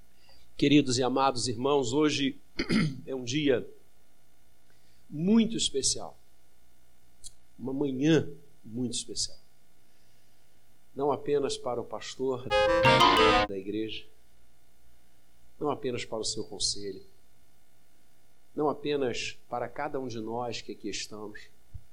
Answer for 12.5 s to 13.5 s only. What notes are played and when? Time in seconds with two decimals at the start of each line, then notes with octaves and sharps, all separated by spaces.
12.51 G#4 C5
12.67 E3
12.85 C2 A#3 D#4 A#5 D6
13.00 F#2 D4 F4 B5 C6 D#6
13.17 B3 D#4 A4 C5 F#7
13.33 F#5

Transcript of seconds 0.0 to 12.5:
Queridos e amados irmãos, hoje é um dia muito especial uma manhã muito especial. Não apenas para o pastor